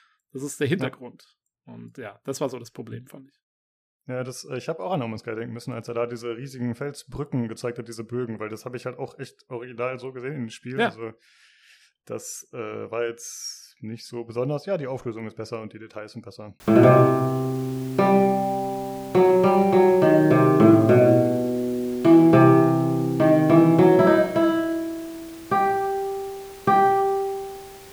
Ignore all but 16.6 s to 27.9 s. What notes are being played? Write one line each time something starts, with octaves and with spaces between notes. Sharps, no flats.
A2
B2
C3
G3
F#3
G3
F#3
D#3
C3
A2
B2
E3
C3
D#3
E3
F#3
E4
D#4
E4
G4
G4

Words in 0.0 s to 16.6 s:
Das ist der Hintergrund. Und ja, das war so das Problem, fand ich. Ja, das, ich habe auch an No Man's Sky denken müssen, als er da diese riesigen Felsbrücken gezeigt hat, diese Bögen, weil das habe ich halt auch echt original so gesehen in dem Spiel. Ja. Also das äh, war jetzt nicht so besonders. Ja, die Auflösung ist besser und die Details sind besser.